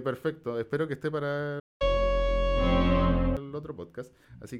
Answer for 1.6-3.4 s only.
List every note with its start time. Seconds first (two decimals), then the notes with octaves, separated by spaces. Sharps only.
1.81 F1 C#5
2.57 F2 C4 C#4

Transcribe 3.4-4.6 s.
el otro podcast. Así